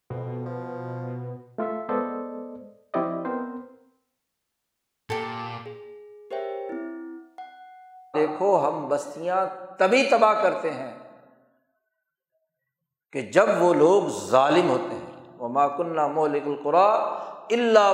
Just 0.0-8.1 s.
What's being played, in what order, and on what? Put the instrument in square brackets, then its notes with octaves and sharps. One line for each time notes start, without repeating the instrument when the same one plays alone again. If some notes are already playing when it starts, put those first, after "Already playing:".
[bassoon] F2 [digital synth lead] B2
[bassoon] F3
[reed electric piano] A3 F4 A4 E5
G#3 B3 A4 C5 D5 D#5
F3 C4 E4 G4 D5 D#5
B3 C4 A#4 C5
[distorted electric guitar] A#2 [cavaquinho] G4 A4
[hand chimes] G#4
G4 A#4 C5 C#5 E5 G5
C4 E4
F#5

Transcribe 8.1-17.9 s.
دیکھو ہم بستیاں تبھی تباہ کرتے ہیں کہ جب وہ لوگ ظالم ہوتے ہیں۔ وہ ماکن مولک القرا اللہ